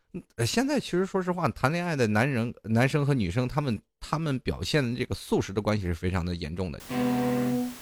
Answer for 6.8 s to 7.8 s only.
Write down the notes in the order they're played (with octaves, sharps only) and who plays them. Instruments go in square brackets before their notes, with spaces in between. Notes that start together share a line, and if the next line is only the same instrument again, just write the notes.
[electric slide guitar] C3 G#3 [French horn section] B3